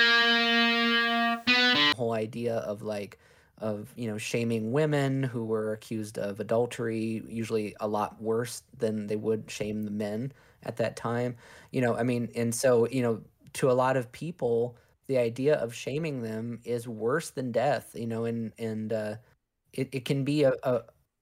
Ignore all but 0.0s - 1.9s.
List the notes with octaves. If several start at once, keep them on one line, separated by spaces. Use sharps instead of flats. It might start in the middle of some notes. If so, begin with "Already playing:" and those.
Already playing: A#3
B3
D3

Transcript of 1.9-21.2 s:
whole idea of like of you know shaming women who were accused of adultery usually a lot worse than they would shame the men at that time you know i mean and so you know to a lot of people the idea of shaming them is worse than death you know and and uh, it, it can be a, a